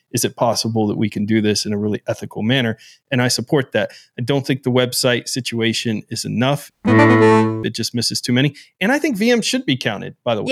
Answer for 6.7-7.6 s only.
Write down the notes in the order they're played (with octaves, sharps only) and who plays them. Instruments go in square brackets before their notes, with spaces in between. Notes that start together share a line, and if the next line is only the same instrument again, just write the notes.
[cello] A2 [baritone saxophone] B3
[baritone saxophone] D4
B3
A3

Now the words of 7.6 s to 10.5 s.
It just misses too many. And I think VM should be counted, by the way.